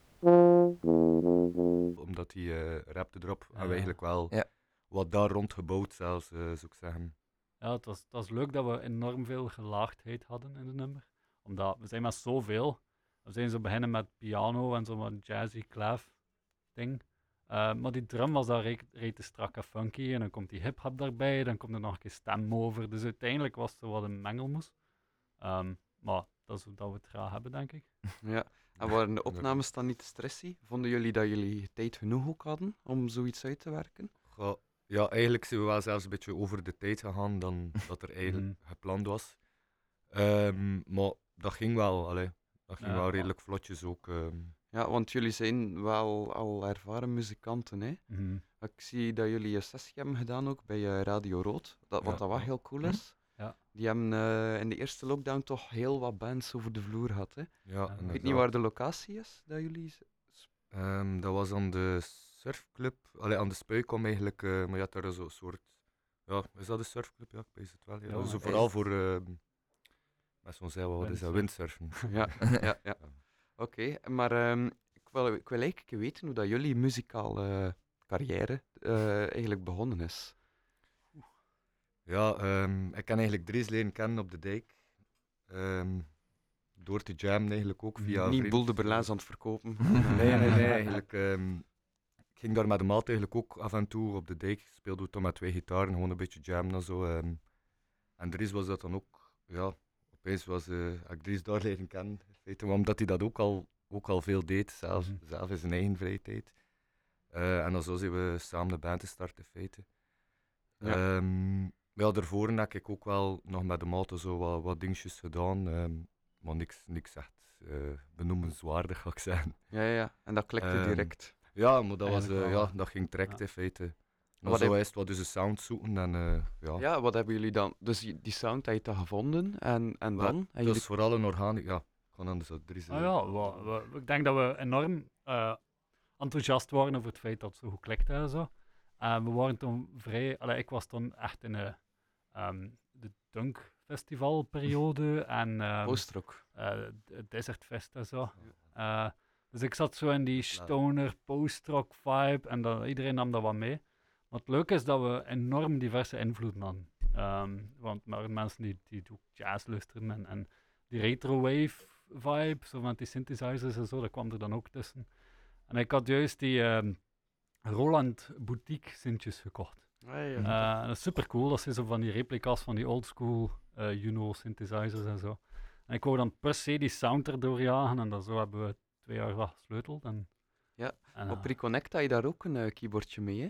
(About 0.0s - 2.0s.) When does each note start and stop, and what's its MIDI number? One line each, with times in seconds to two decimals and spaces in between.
0.25 0.68 53
0.84 1.18 40
1.22 1.46 41
1.56 1.88 41